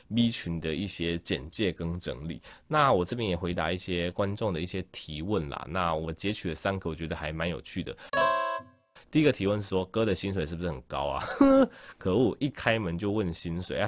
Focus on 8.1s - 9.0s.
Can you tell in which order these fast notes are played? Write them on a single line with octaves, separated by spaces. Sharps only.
C#5 E4 C5